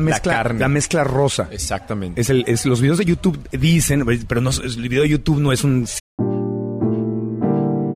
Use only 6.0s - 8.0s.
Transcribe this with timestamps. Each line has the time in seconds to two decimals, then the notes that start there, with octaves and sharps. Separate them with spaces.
6.19 A#2 G3 D4 G4
6.80 A#2 A3 E4 G4
7.41 D3 G3 A#3 E4 G4